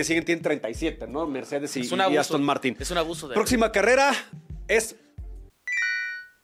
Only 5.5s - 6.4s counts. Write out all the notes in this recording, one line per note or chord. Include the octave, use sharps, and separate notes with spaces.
F#6 A#6 B6 D7